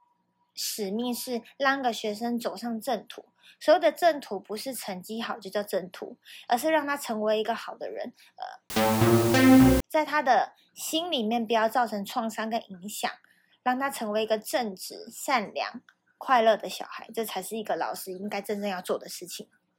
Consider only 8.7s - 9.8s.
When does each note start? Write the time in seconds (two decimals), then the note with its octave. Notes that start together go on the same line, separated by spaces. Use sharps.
8.76 A2
9.01 A#2
9.34 C4
9.60 B1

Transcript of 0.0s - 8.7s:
使命是让个学生走上正途。所有的正途不是成绩好就叫正途，而是让他成为一个好的人。呃。